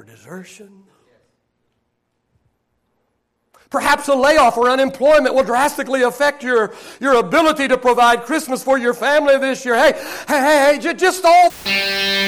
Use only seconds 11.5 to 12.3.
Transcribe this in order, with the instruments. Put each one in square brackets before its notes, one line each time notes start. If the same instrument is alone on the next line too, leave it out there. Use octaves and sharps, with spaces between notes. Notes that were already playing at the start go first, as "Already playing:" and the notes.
[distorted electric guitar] G3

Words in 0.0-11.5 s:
desertion. Perhaps a layoff or unemployment will drastically affect your, your ability to provide Christmas for your family this year. Hey, hey, hey, hey just all